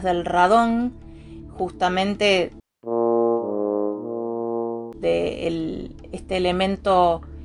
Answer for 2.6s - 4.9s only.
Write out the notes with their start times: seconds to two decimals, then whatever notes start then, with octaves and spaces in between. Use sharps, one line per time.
2.86 A#2
3.41 G#2
3.97 A#2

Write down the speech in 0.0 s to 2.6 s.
del radón, justamente